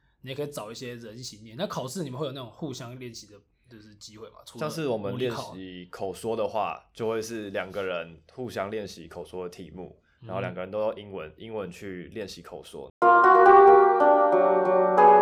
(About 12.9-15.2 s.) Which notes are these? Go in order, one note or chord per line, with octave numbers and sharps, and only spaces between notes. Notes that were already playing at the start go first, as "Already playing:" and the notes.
A#3 F4
F#4
A#3
G4
A#3
D4
F#3
F#3
B3 G#4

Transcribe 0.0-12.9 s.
你也可以找一些人一起练。那考试你们会有那种互相练习的，就是机会嘛？像是我们练习口说的话，就会是两个人互相练习口说的题目，然后两个人都用英文，英文去练习口说。